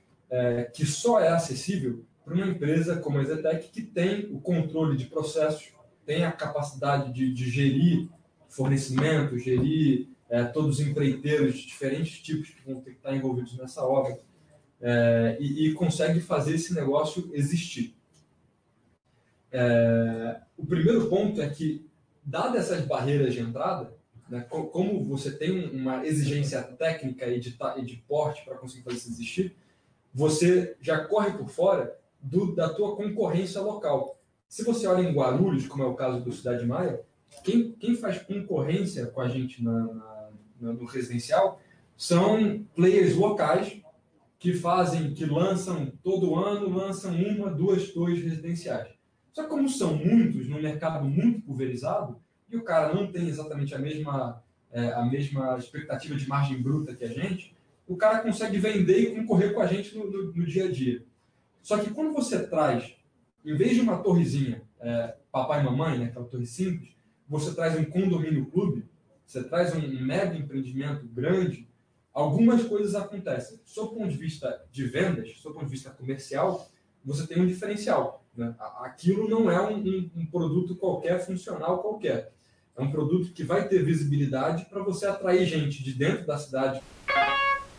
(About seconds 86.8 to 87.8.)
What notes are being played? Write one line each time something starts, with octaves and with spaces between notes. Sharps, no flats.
C#5
F5
G#4
C#5